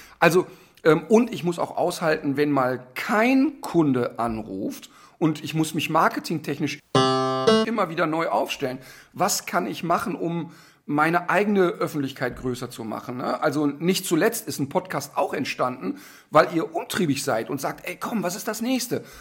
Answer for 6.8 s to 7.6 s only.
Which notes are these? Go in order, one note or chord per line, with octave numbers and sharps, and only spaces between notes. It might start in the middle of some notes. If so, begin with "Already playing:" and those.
C3
A3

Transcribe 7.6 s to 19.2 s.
immer wieder neu aufstellen. Was kann ich machen, um meine eigene Öffentlichkeit größer zu machen. Ne? Also nicht zuletzt ist ein Podcast auch entstanden, weil ihr umtriebig seid und sagt, ey komm, was ist das nächste?